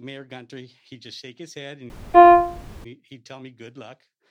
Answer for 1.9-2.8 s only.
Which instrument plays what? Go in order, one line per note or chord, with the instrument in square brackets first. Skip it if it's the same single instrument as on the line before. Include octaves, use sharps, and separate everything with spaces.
[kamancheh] F4